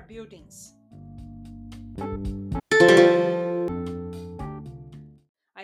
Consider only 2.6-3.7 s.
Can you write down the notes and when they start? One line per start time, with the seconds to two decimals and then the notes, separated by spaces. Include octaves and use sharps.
2.71 A4
2.80 F3
2.88 G3
2.97 F3